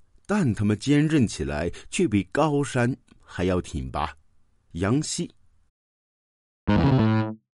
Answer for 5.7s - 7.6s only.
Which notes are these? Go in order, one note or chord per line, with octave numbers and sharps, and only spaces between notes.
G#2
E2
C#3
C3
A2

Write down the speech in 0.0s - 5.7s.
但他们坚韧起来，却比高山还要挺拔。杨希